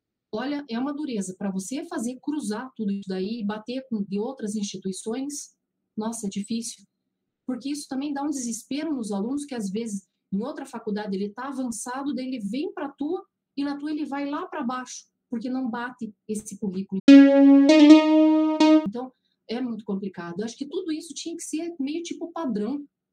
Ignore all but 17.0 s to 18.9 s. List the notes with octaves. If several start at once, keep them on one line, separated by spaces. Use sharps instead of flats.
C#4
D#4
D4
D#4
D#4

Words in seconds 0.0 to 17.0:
Olha, é uma dureza. Para você fazer cruzar tudo isso daí, bater com de outras instituições, nossa, é difícil. porque isso também dá um desespero nos alunos que às vezes em outra faculdade ele está avançado, daí ele vem para a tua e na tua ele vai lá para baixo, porque não bate esse currículo.